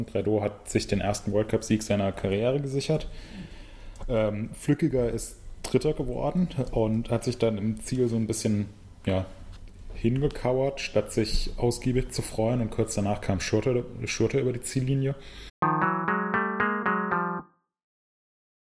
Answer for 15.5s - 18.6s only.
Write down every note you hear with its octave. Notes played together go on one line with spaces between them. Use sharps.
D#3 F3
E3 F#3
F#3 G#3
G3 A3
G#3 A#3
F#3 G#3
F3 G3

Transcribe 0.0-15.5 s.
Bredo hat sich den ersten World Cup-Sieg seiner Karriere gesichert. Ähm, Flückiger ist Dritter geworden und hat sich dann im Ziel so ein bisschen ja, hingekauert, statt sich ausgiebig zu freuen. Und kurz danach kam Schurter, Schurter über die Ziellinie.